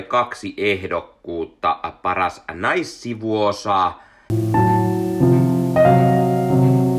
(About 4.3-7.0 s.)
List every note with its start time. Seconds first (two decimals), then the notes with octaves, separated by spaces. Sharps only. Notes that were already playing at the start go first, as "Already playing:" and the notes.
Already playing: A2 F3
4.54 A2 F#3 A5
5.20 C3 F3
5.76 D#5
5.85 C3 F#3 F5
6.50 C3 F#3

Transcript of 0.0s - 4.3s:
kaksi ehdokkuutta, paras naissivuosa